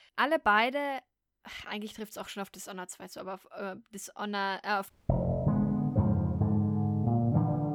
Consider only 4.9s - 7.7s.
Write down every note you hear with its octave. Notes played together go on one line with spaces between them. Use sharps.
F1
D3 G#3 B3
F2 G#2 C#3 F3
G#2 D3
A#2
D3 E3 G3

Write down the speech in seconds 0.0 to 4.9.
alle beide eigentlich trifft es auch schon auf Dishonored 2 zu, aber auf, äh, Dishonor, äh, auf